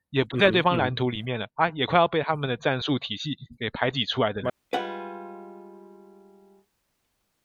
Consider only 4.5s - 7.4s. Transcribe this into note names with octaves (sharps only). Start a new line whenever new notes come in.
G3 G#3 F4 B4 F#5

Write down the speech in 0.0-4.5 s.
也不在对方蓝图里面了啊，也快要被他们的战术体系给排挤出来的人。